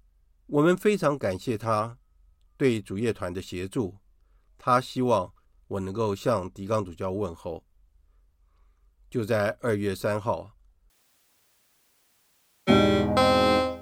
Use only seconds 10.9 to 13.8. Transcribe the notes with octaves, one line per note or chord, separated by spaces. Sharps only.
E2 G#2 B2 G3
C4